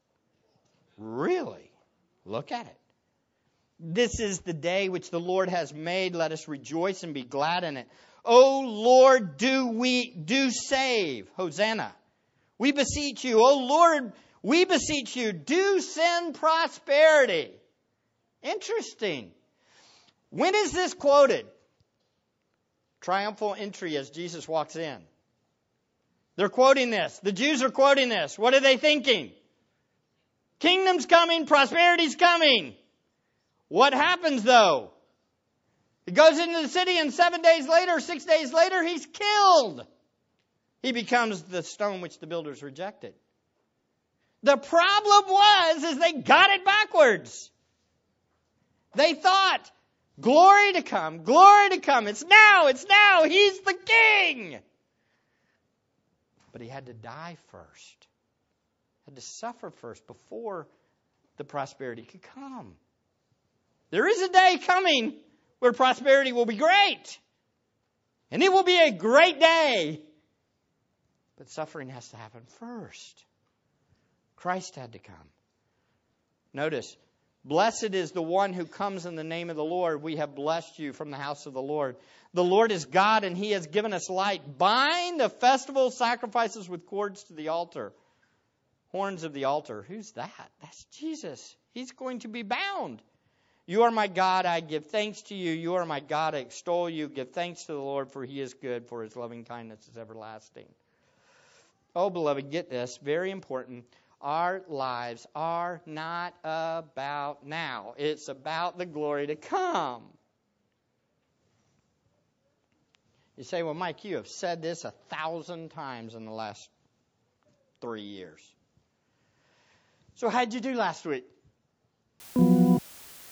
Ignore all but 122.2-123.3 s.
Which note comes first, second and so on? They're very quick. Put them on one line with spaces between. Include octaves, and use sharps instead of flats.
B3 F3 F#3